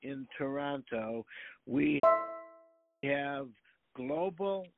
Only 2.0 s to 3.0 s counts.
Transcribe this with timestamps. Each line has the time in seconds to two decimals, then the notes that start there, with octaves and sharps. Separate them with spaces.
2.03 E5 C6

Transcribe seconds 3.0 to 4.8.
have Global